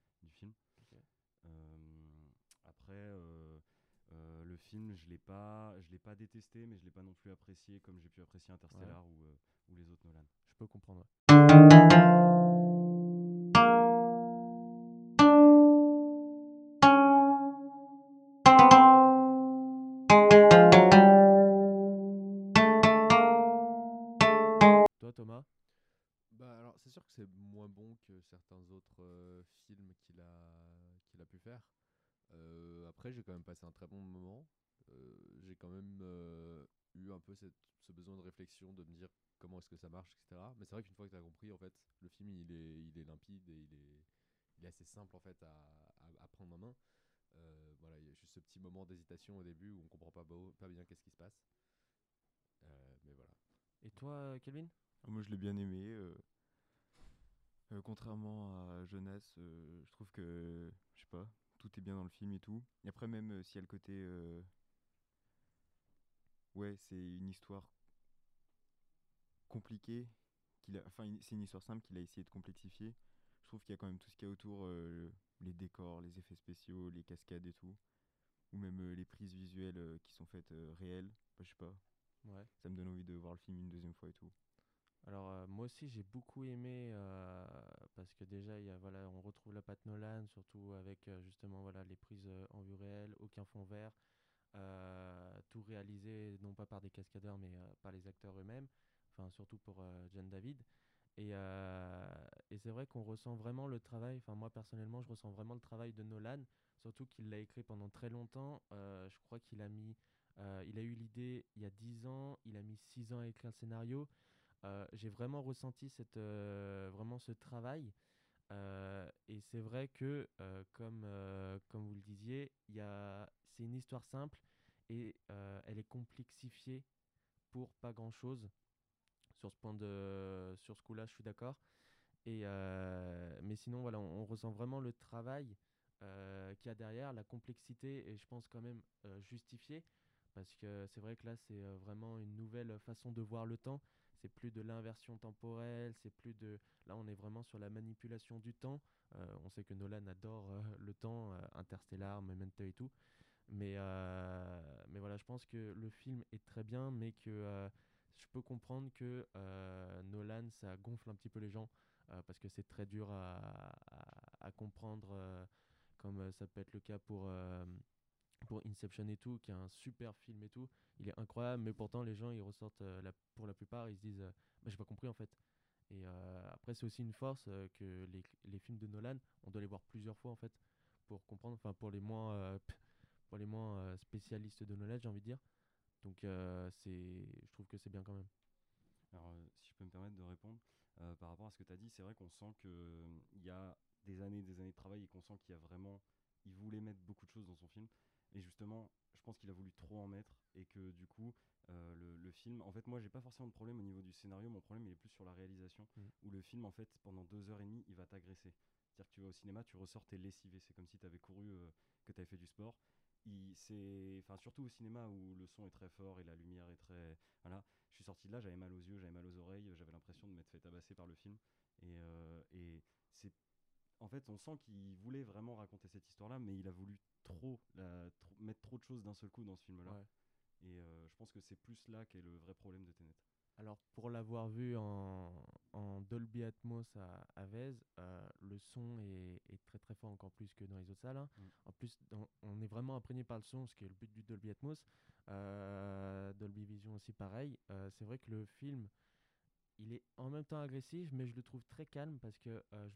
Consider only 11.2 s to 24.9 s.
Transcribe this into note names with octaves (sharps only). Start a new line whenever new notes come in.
D3
D#3
E3
F3
A#3
D4
C#4
C4
B3
C4
G#3
G#3
F3
F#3
G3
A3
A3
A#3
A3
G#3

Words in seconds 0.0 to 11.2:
du film. Après, euh, euh, le film, je l'ai pas, je l'ai pas détesté, mais je l'ai pas non plus apprécié comme j'ai pu apprécier Interstellar ou, euh, ou les autres Nolan. Je peux comprendre.